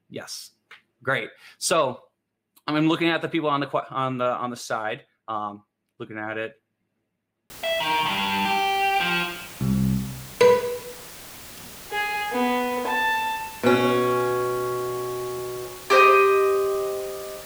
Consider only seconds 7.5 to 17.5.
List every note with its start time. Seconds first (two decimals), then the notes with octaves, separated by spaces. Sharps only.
7.64 E5
7.80 D#3
8.06 G2
8.45 G4
9.00 F3
9.61 C2
10.41 B4
11.91 G#4
12.32 B3
12.87 A5
13.63 B2 C#4
15.90 G4 C5 D#5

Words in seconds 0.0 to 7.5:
Yes, great. So I'm looking at the people on the on the on the side, um, looking at it.